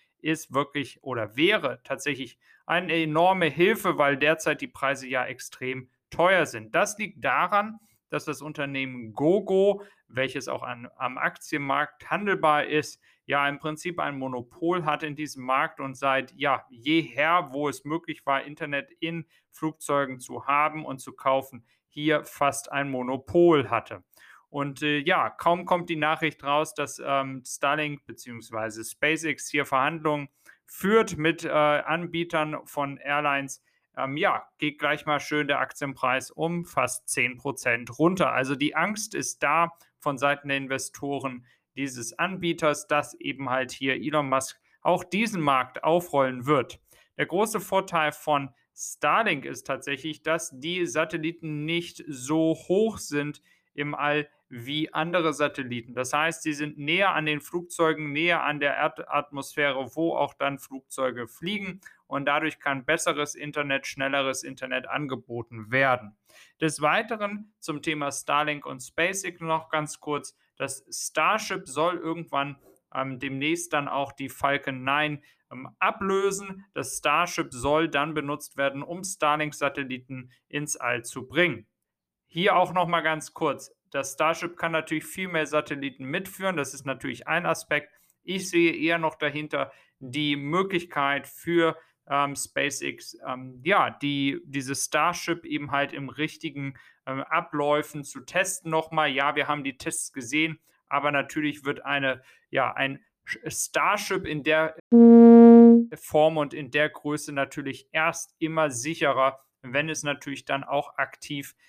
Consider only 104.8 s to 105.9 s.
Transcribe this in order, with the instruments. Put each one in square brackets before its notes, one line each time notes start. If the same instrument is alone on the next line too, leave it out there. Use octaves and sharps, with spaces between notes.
[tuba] A#3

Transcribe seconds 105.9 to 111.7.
Form und in der Größe natürlich erst immer sicherer, wenn es natürlich dann auch aktiv